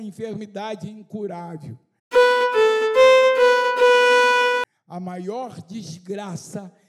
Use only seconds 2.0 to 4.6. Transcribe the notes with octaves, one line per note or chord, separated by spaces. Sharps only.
B4
A4
C5
B4
B4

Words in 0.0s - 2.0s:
enfermidade incurável.